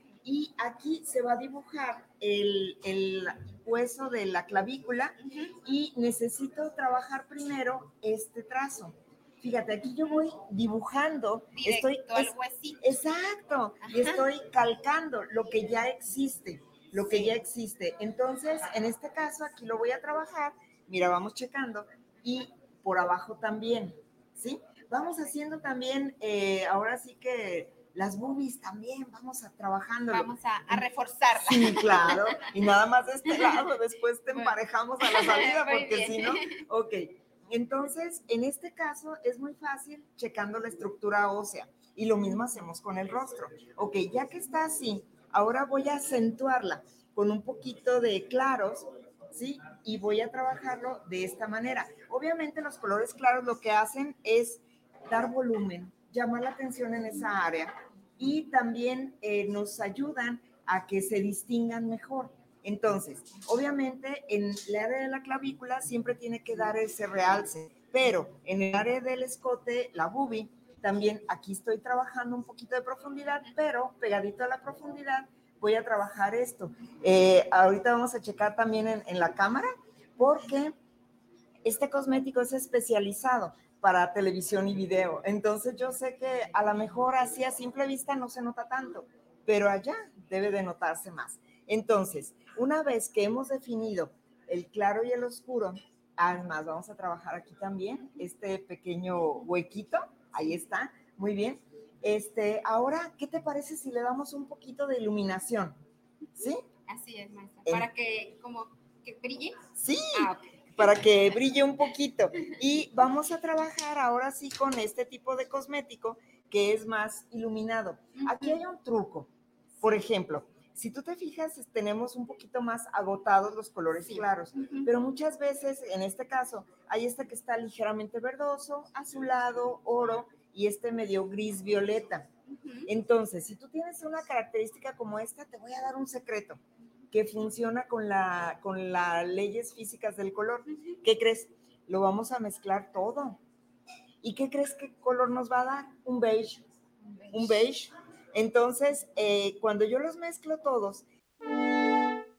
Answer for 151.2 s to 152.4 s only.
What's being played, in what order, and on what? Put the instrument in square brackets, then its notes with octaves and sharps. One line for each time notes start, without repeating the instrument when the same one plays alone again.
[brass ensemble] B3 D4 A4